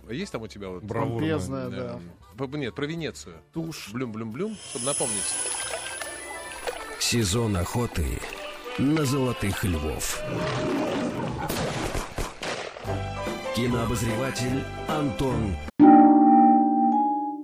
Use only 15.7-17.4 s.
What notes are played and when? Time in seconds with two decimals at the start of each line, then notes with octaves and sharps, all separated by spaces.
15.80 A#3 D4 D#4 F#4 G5
16.92 G#5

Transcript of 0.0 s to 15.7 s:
А Есть там у тебя вот... Бравурно. Помпезная, да. П- Нет, про Венецию. Тушь. Блюм-блюм-блюм, чтобы напомнить. Сезон охоты на золотых львов. Кинообозреватель Антон